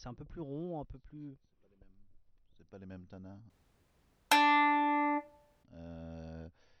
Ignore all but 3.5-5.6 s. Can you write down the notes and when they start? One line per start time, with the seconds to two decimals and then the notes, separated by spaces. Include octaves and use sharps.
4.31 D4